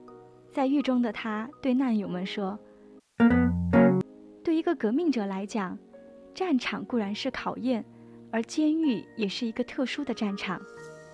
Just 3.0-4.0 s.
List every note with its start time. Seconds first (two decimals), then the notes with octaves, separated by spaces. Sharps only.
3.20 A#3
3.30 F2 B3
3.73 C#3 F#3 A#3 C#4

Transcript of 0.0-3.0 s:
在狱中的他对难友们说